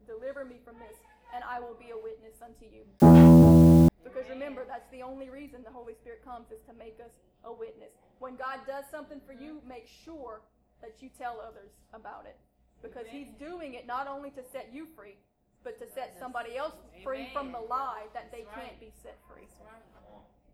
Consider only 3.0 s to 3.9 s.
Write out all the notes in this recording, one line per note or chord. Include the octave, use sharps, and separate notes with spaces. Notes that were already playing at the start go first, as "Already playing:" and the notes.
E2
E2